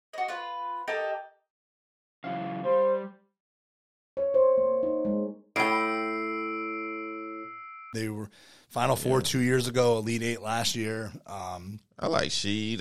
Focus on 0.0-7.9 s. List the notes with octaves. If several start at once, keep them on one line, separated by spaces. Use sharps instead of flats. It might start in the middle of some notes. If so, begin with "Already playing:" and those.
F#4 D#5
F4 B4
G4 A4 A#4 D#5
C#3 E3 F#3 F5
G3 C5
C#5
C5
A#3
D#4
G#3
A2 G5 E6 C7 D7